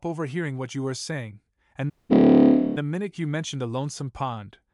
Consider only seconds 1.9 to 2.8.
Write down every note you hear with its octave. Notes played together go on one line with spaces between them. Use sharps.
D1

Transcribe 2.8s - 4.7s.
the minute you mentioned a lonesome pond,